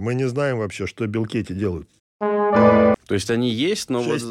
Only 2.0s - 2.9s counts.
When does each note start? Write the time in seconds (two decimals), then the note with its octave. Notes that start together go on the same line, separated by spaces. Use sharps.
2.21 G#3
2.53 F1 A2 B4 D5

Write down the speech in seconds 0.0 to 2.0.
Мы не знаем вообще, что белки эти делают.